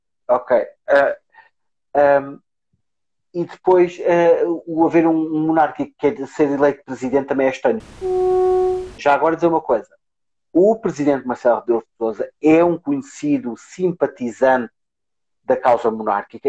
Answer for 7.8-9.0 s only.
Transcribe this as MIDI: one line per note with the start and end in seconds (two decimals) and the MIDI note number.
8.04 8.89 66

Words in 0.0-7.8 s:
ok. Uh, um, e depois o haver um, monarca que quer ser eleito presidente também é estranho.